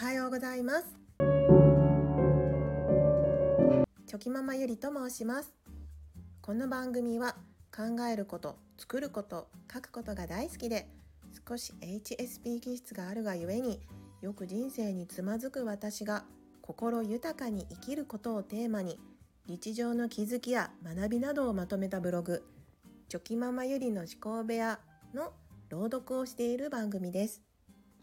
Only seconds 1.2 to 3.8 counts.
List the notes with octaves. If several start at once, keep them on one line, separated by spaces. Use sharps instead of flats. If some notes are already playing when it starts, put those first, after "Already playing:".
Already playing: D2 D3 F#3 A3 C#4 C#5
D2 D3 F#3 A3 C#4
D2 D3 F#3 A3 C#4 C5
C#5
C#5
D2 D3 F#3 A3 C#4 D5
D5
C#5
C#5
C3 F3 A3 D4 D5